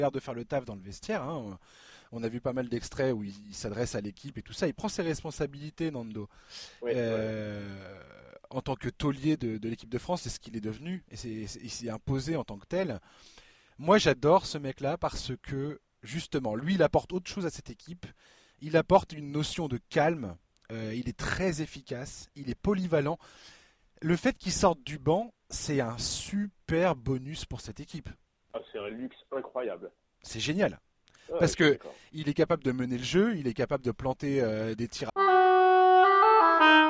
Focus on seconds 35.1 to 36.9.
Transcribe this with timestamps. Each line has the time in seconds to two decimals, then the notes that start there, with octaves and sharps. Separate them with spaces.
35.18 G4
35.28 F#4
36.03 G4
36.22 A4
36.41 E4
36.60 D#4